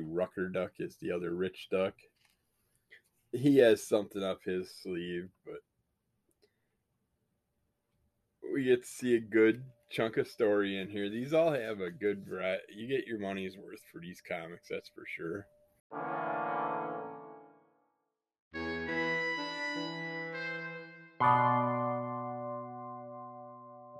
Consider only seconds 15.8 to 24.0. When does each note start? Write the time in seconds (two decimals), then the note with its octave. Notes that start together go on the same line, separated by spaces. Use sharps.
15.92 A2 D3 E3 A#3 C#4 D4
18.54 E2 C#5
18.88 E3 B5
19.38 D4
19.76 E3
20.34 C5
21.20 B2 D5 F#5 C6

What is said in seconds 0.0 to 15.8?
Rockerduck is the other rich duck. He has something up his sleeve, but we get to see a good chunk of story in here. These all have a good variety. You get your money's worth for these comics, that's for sure.